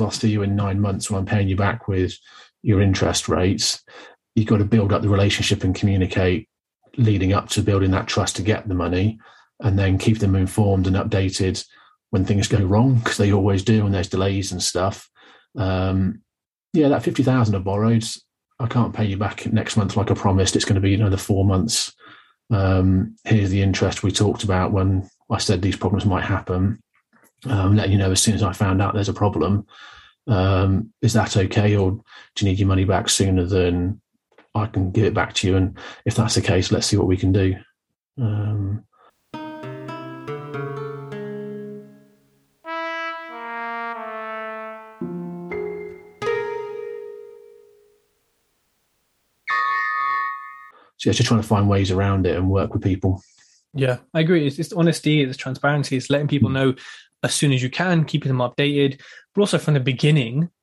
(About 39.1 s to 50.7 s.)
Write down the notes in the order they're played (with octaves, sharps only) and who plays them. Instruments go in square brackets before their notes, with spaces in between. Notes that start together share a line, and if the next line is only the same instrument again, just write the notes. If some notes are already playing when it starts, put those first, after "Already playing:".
[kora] D#4
C3
E4
D3
C#3
A4
G#3
[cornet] E4
A#3
A3
[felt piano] F3
F#4 G#4 C7
[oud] G#4 A#4
[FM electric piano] C#6 D#6 A6 A#6 C7 C#7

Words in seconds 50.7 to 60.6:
so yeah, just trying to find ways around it and work with people. Yeah, I agree. It's, it's honesty, it's transparency, it's letting people know as soon as you can, keeping them updated, but also from the beginning.